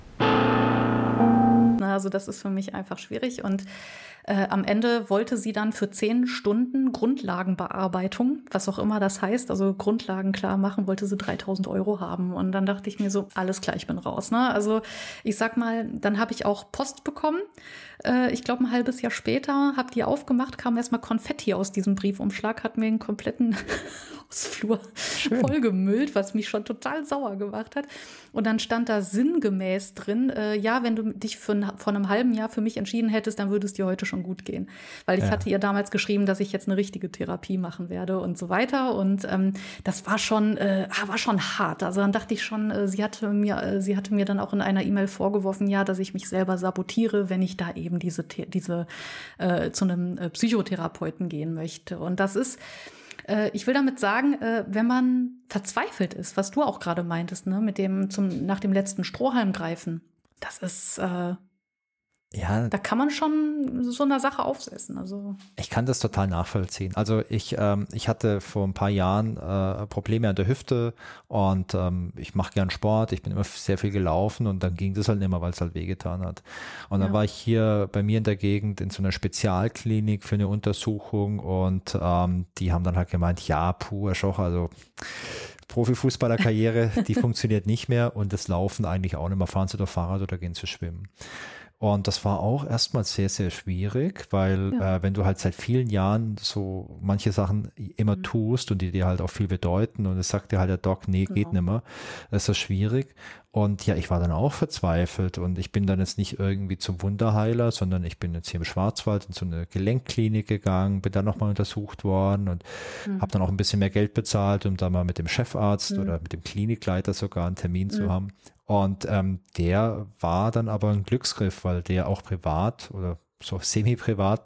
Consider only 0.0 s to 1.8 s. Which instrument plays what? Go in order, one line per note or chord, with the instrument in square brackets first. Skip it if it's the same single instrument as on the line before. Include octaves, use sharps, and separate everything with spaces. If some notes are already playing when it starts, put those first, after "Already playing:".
[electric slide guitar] A#2 C4 A4
[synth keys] A#3 G5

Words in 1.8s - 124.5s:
Ne? Also das ist für mich einfach schwierig. Und äh, am Ende wollte sie dann für zehn Stunden Grundlagenbearbeitung, was auch immer das heißt, also Grundlagen klar machen, wollte sie 3000 Euro haben. Und dann dachte ich mir so, alles klar, ich bin raus. Ne? Also ich sag mal, dann habe ich auch Post bekommen. Äh, ich glaube, ein halbes Jahr später habe die aufgemacht, kam erstmal Konfetti aus diesem Briefumschlag, hat mir den kompletten Hausflur vollgemüllt, was mich schon total sauer gemacht hat. Und dann stand da sinngemäß drin, äh, ja, wenn du dich für ein, vor einem halben Jahr für mich entschieden hättest, dann würde es dir heute schon gut gehen. Weil ich ja. hatte ihr damals geschrieben, dass ich jetzt eine richtige Therapie machen werde und so weiter. Und ähm, das war schon, äh, ah, war schon hart. Also dann dachte ich schon, äh, sie hatte mir, äh, sie hatte mir dann auch in einer E-Mail vorgeworfen, ja, dass ich mich selber sabotiere, wenn ich da eben diese, diese äh, zu einem äh, Psychotherapeuten gehen möchte. Und das ist äh, ich will damit sagen, äh, wenn man verzweifelt ist, was du auch gerade meintest, ne, mit dem zum nach dem letzten Strohhalm greifen, das ist äh, ja, da kann man schon so einer Sache aufsetzen. Also ich kann das total nachvollziehen. Also ich, ähm, ich hatte vor ein paar Jahren äh, Probleme an der Hüfte und ähm, ich mache gern Sport. Ich bin immer sehr viel gelaufen und dann ging das halt nicht mehr, weil es halt wehgetan hat. Und dann ja. war ich hier bei mir in der Gegend in so einer Spezialklinik für eine Untersuchung und ähm, die haben dann halt gemeint, ja, puh, Herr Schoch, also Profifußballerkarriere, die funktioniert nicht mehr und das Laufen eigentlich auch nicht mehr. Fahren Sie doch Fahrrad oder gehen Sie schwimmen. Und das war auch erstmal sehr, sehr schwierig, weil ja. äh, wenn du halt seit vielen Jahren so manche Sachen immer mhm. tust und die dir halt auch viel bedeuten und es sagt dir halt der Doc, nee, genau. geht nimmer, ist das schwierig. Und ja, ich war dann auch verzweifelt und ich bin dann jetzt nicht irgendwie zum Wunderheiler, sondern ich bin jetzt hier im Schwarzwald in so eine Gelenkklinik gegangen, bin dann nochmal untersucht worden und mhm. habe dann auch ein bisschen mehr Geld bezahlt, um da mal mit dem Chefarzt mhm. oder mit dem Klinikleiter sogar einen Termin zu mhm. haben. Und ähm, der war dann aber ein Glücksgriff, weil der auch privat oder so semi-privat